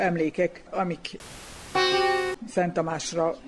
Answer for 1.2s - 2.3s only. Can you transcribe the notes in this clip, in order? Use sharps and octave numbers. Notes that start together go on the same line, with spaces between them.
C4 F#4
G4